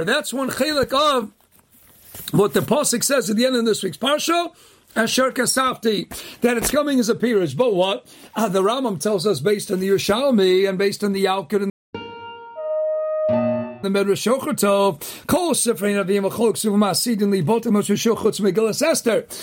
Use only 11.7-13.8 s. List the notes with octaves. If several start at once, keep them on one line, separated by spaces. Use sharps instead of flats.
A#4
D#5
A#2 F#4 A5